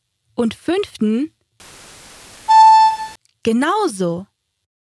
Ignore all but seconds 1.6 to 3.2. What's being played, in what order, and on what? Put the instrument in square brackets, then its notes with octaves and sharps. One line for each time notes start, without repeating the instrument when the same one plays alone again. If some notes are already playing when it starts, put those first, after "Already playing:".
[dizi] A5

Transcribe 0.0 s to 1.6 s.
Und fünften